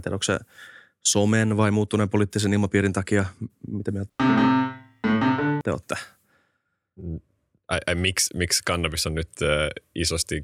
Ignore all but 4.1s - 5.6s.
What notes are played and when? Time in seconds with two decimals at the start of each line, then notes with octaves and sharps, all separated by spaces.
4.20 C3
4.29 A2
4.38 C3
5.04 A2
5.21 C3
5.38 D3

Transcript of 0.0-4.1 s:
en tiedä, onko se somen vai muuttuneen poliittisen ilmapiirin takia, mitä mieltä